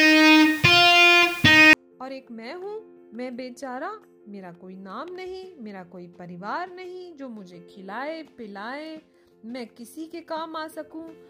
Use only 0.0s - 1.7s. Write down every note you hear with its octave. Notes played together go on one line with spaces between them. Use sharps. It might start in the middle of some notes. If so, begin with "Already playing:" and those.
Already playing: D#4
F4
D#4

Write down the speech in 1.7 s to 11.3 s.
और एक मैं हूँ, मैं बेचारा, मेरा कोई नाम नहीं, मेरा कोई परिवार नहीं जो मुझे खिलाए, पिलाए, मैं किसी के काम आ सकूँ